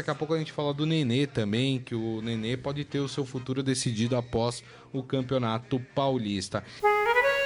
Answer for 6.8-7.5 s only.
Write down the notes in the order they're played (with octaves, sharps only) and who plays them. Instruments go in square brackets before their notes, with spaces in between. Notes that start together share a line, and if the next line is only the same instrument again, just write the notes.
[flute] G#4
A#4
B4
C#5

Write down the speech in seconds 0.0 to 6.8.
Daqui a pouco a gente fala do Nenê também, que o Nenê pode ter o seu futuro decidido após o Campeonato Paulista.